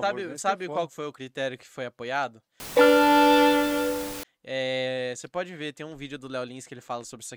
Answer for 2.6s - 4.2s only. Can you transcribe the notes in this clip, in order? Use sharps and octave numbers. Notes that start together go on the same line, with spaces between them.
D4 B4 A5 F6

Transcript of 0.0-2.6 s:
sabe, Esse que é sabe foda. qual foi o critério que foi apoiado?